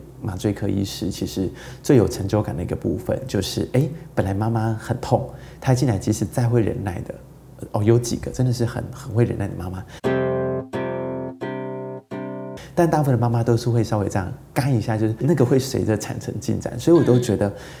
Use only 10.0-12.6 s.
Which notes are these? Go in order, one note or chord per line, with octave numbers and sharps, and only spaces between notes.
F2 C3 G3 C4 G4
F2 C3 G3 C4 G4
C3 G3 D4 G4
C3 G3 D4 G4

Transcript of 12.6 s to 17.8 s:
但大部分的妈妈都是会稍微这样干一下，就是那个会随着产程进展，所以我都觉得，